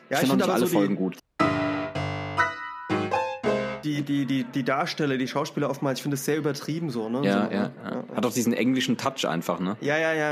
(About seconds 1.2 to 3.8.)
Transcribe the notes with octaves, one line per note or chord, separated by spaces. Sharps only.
A#1 G2 D3 D#6 E6 B6
G1
B5 D#6 E6 F#6 A#6 B6
G#2 D#3 F#3
C5 G#5 A5
C2 G#3 C5